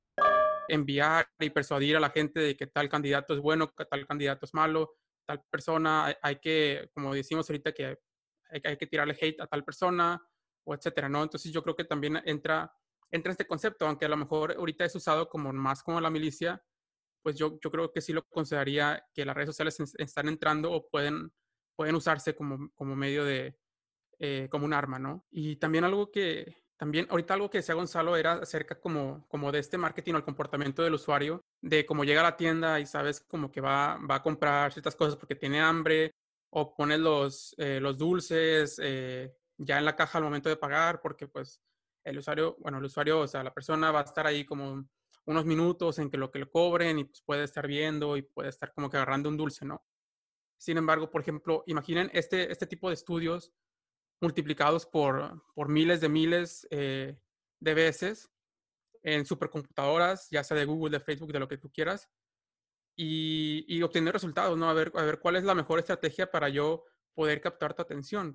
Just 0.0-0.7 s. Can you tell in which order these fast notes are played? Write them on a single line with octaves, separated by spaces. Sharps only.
D5 D6 D#5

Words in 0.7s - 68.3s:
enviar y persuadir a la gente de que tal candidato es bueno, que tal candidato es malo, tal persona, hay, hay que, como decimos ahorita, que hay, que tirarle hate a tal persona, o etcétera, ¿no? Entonces yo creo que también entra, entra este concepto, aunque a lo mejor ahorita es usado como más como la milicia, pues yo, yo creo que sí lo consideraría que las redes sociales están entrando o pueden, pueden usarse como, como medio de, eh, como un arma, ¿no? Y también algo que, también ahorita algo que decía Gonzalo era acerca como, como de este marketing o el comportamiento del usuario, de cómo llega a la tienda y sabes como que va, va a comprar ciertas cosas porque tiene hambre o pones los, eh, los dulces eh, ya en la caja al momento de pagar, porque pues el usuario, bueno, el usuario, o sea, la persona va a estar ahí como unos minutos en que lo que le cobren y pues puede estar viendo y puede estar como que agarrando un dulce, ¿no? Sin embargo, por ejemplo, imaginen este, este tipo de estudios multiplicados por, por miles de miles eh, de veces en supercomputadoras, ya sea de Google, de Facebook, de lo que tú quieras, y, obtener resultados, ¿no? A ver, a ver cuál es la mejor estrategia para yo poder captar tu atención,